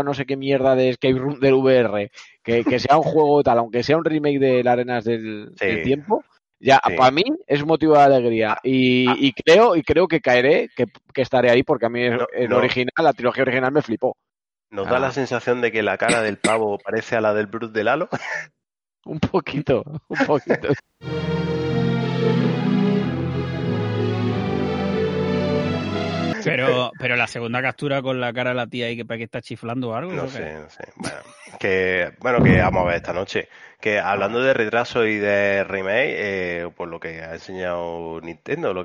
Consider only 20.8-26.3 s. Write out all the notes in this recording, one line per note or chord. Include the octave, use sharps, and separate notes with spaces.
F2 C3 D#3 A#4
A#4
C3 F3 A#3
A4
C3 E3 G3 B3 G#4
F2 C3 E3
G#4
A2 F#3 B3
F#4
F2 D3 G3 B3 G4
A4
F#2 D3 F#3 B3
D5
G2 E3 G#3 B3 E5
F5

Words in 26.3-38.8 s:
Pero, pero la segunda captura con la cara de la tía ahí que parece que está chiflando o algo. No sé, no sé. Bueno, que, bueno, que vamos a ver esta noche. Que hablando de retraso y de remake, eh, pues lo que ha enseñado Nintendo, lo